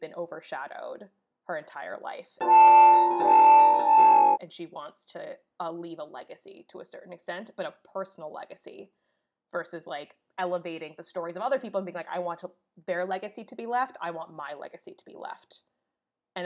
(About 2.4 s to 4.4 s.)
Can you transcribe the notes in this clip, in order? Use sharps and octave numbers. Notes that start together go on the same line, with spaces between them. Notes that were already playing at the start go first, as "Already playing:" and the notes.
F#3 B3 D4 F4 A5
A5
A#5
G#5
G3 B3 D#4 A5
A#5
A5
A#5
G#5
A5
F#3 A3 C#4 E4 G#5